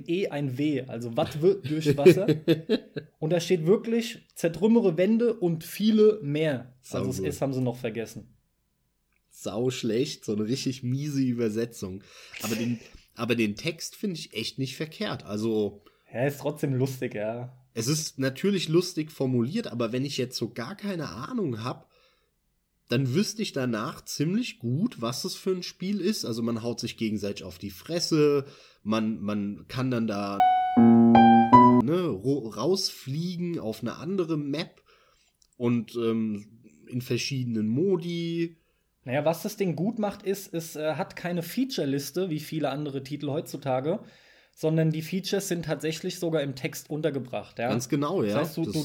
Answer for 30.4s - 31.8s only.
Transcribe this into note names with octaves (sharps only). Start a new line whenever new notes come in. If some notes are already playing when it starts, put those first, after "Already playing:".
Already playing: F#5
A#2
G5
B2 B5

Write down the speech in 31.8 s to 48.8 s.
ne, rausfliegen auf eine andere Map und ähm, in verschiedenen Modi. Naja, was das Ding gut macht, ist, es äh, hat keine Feature-Liste, wie viele andere Titel heutzutage, sondern die Features sind tatsächlich sogar im Text untergebracht. Ja? Ganz genau, ja. Das heißt, du, Das du